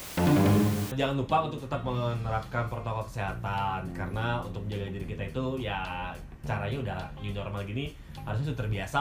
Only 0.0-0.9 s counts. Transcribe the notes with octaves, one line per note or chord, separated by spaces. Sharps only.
F2
D3
G2
G#2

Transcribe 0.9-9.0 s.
jangan lupa untuk tetap menerapkan protokol kesehatan karena untuk menjaga diri kita itu ya caranya udah new normal gini harusnya sudah terbiasa